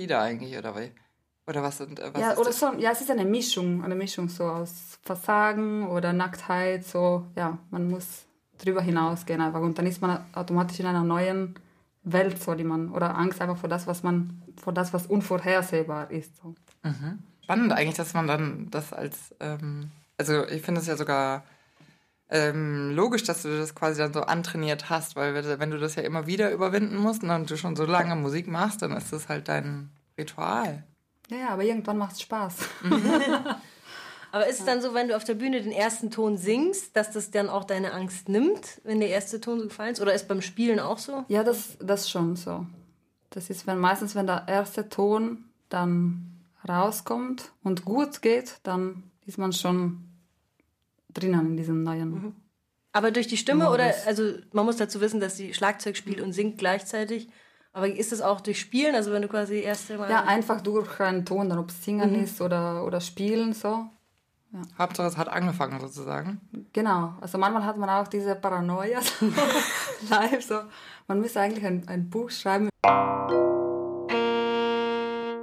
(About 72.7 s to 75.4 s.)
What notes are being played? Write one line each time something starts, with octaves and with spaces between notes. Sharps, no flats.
G2 C3 F5
F4 B4 D#5
A#3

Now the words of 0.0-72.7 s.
die da eigentlich, oder wie? Oder was sind, äh, was ja, ist oder das? so, ja, es ist eine Mischung, eine Mischung so aus Versagen oder Nacktheit, so, ja, man muss drüber hinausgehen einfach und dann ist man automatisch in einer neuen Welt, so, die man, oder Angst einfach vor das, was man, vor das, was unvorhersehbar ist, so. Spannend eigentlich, dass man dann das als, ähm, also ich finde es ja sogar ähm, logisch, dass du das quasi dann so antrainiert hast, weil wenn- du das ja immer wieder überwinden musst und du schon so lange Musik machst, dann ist das halt dein Ritual. Ja, ja, aber irgendwann macht es Spaß. Aber ist es dann so, wenn du auf der Bühne den ersten Ton singst, dass das dann auch deine Angst nimmt, wenn der erste Ton so gefallen ist? Oder ist beim Spielen auch so? Ja, das, das schon so. Das ist, wenn meistens, wenn der erste Ton dann rauskommt und gut geht, dann ist man schon drinnen in diesem neuen. Aber durch die Stimme oder, also man muss dazu wissen, dass sie Schlagzeug spielt und singt gleichzeitig. Aber ist das auch durch Spielen? Also wenn du quasi erste Mal. Ja, einfach durch einen Ton, dann ob es Singen ist oder, oder Spielen so. Hauptsache, es hat angefangen sozusagen. Genau, also manchmal hat man auch diese Paranoias live so. Man müsste eigentlich ein, ein Buch schreiben